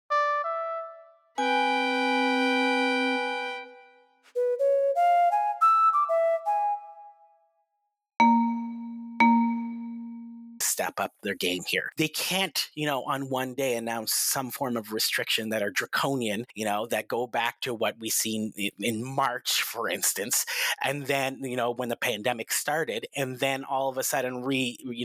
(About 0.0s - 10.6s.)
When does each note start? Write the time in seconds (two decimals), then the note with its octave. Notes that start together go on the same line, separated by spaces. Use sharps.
0.11 D5
0.44 E5
1.38 C4 B4 G5 G#5
4.36 B4
4.59 C#5
4.95 F5
5.32 G#5
5.61 E6
5.93 D6
6.09 E5
6.46 G#5
8.20 A#3
9.20 A#3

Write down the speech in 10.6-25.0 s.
step up their game here. They can't, you know, on one day announce some form of restriction that are draconian, you know, that go back to what we seen in March, for instance. And then, you know, when the pandemic started and then all of a sudden re, you